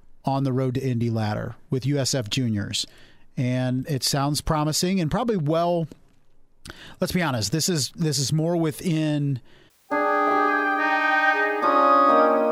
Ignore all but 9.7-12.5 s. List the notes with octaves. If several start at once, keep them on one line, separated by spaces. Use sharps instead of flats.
D4 G#4 G5
G4 E5
D#4
G#4
C#4 D4 F4 G#5 D#6
A#3 D#5 G5